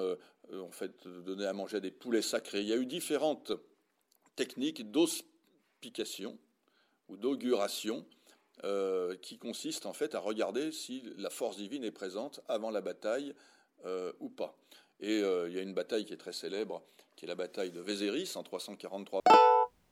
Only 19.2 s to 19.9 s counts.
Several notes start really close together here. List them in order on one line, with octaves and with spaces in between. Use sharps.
F#5 A4 B4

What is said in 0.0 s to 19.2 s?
euh, en fait, donner à manger des poulets sacrés. Il y a eu différentes techniques d'ospication ou d'auguration euh, qui consiste en fait à regarder si la force divine est présente avant la bataille euh, ou pas. Et euh, il y a une bataille qui est très célèbre, qui est la bataille de Vézéris en 343